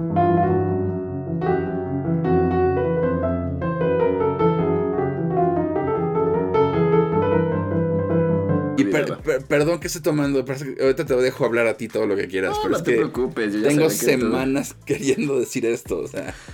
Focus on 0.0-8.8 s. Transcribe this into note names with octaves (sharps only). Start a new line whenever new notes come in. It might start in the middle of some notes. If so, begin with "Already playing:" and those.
Already playing: E3
G2
F4
E3
F4
F#4
G2
F#2
F#2
C#3
E3
F#4
F#2 G4
F#2
C#3
E3
F2 F#4
F2
F#4
C#3
B4
E3
B4
F2 C5
F2 E5
C#3
E3 C5
F#2 B4
F#2 A#4
C#3 A4
E3 A4
F#2 G#4
F#2
F#4
C#3 G4
E3
F#4
F#2 F4
F#2 D#4
C#3 G4
A4
E3 G#4
F#2 A4
A4
F#2 A#4
C#3 A4
E3 G#4
E3 A4
G2 A4
B4
E3 A#4
G2 C5
E3 B4
G2
C5
E3 B4
G2
D3 C5